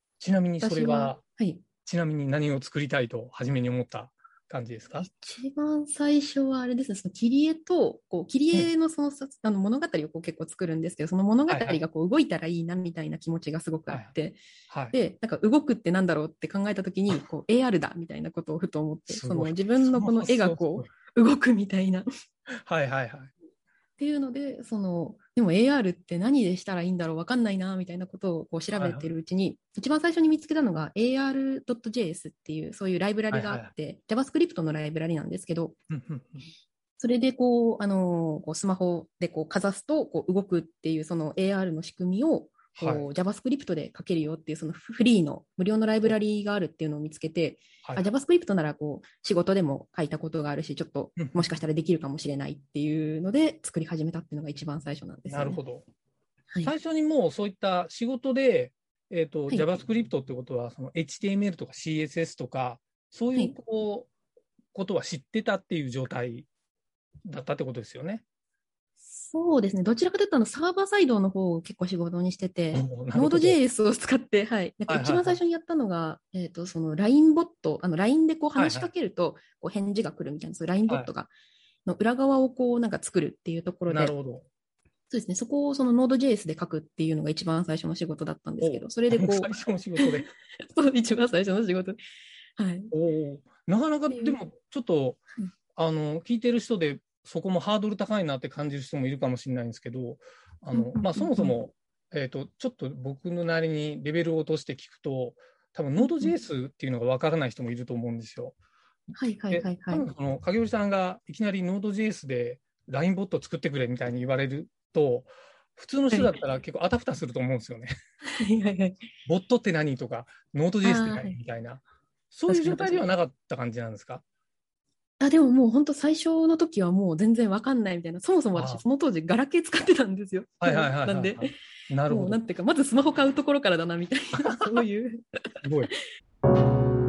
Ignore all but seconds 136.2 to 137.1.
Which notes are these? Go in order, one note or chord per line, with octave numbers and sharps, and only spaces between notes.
C#2 B2 F#3 C#5